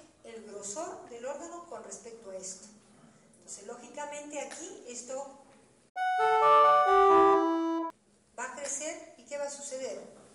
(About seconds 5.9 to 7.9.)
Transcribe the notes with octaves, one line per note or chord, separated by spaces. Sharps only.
F#5
A4
D5
F#5
G4
E4
E4